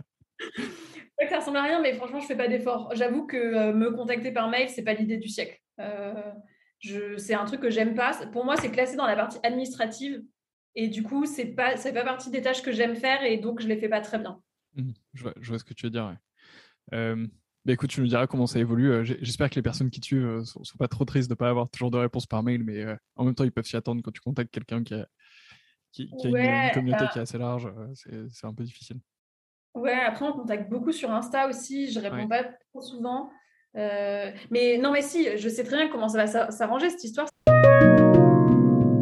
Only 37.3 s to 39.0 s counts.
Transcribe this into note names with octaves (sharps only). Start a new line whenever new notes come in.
B2 D#5
C#5
F#3 A#3 D#4
D#4
C#3 F4
G#3 B3
A#2